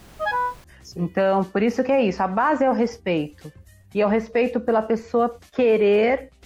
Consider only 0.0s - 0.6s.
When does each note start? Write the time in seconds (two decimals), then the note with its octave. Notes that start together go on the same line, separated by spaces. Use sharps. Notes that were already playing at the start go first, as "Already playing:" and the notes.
0.20 D#5
0.26 G#5
0.32 B4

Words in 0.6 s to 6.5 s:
Sim. Então, por isso que é isso. A base é o respeito. E é o respeito pela pessoa querer